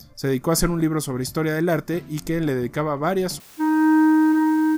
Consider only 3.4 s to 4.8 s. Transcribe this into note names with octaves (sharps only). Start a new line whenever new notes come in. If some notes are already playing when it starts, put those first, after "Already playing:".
D#4
D#4